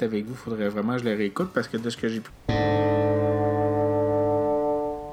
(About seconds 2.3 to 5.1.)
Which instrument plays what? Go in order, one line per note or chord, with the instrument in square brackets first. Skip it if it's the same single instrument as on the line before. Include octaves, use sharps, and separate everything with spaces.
[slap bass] G#2 [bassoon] D3